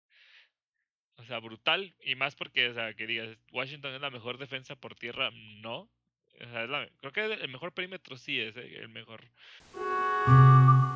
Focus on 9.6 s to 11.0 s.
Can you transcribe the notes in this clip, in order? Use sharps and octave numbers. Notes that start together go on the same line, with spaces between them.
F#4 G#4
C3 D6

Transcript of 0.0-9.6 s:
O sea, brutal, y más porque, o sea, que digas, Washington es la mejor defensa por tierra, no. O sea, es la, creo que el mejor perímetro sí es eh, el mejor